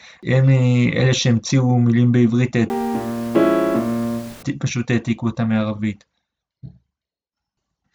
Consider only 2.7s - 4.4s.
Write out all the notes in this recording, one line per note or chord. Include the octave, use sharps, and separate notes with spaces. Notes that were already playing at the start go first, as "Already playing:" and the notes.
Already playing: A#3 G4
A#2
F3 G#3 C#4 E4
A#2